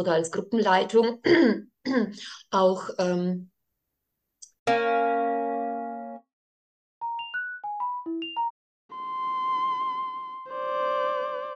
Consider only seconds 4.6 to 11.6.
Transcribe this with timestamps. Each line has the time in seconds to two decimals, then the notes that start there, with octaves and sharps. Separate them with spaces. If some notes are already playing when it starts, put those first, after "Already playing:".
4.67 A#3 C#4
7.01 A#5
7.19 F7
7.34 F#6
7.64 G#5
7.80 B5
8.06 E4
8.22 F7
8.37 A#5
8.96 C6
10.52 C5 D5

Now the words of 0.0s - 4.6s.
oder als Gruppenleitung auch ähm,